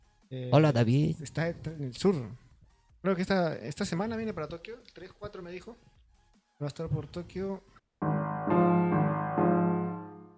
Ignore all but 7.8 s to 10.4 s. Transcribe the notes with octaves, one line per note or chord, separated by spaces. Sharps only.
G#1
G#2 F3
G#1
G#2 F3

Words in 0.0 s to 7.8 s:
Eh, Hola David. Está en el sur. Creo que esta, esta semana viene para Tokio. 3, 4 me dijo. Va a estar por Tokio.